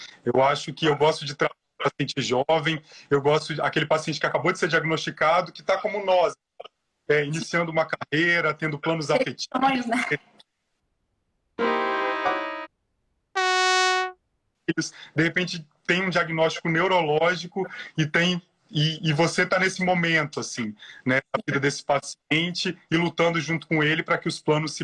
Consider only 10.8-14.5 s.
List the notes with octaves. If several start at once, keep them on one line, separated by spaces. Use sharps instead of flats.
A#3 D#4 E4 G4 A#4 C5
C#5 F#5 D6
F#4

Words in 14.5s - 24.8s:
de repente tem um diagnóstico neurológico e tem e, e você está nesse momento, assim, né, a vida desse paciente e lutando junto com ele para que os planos se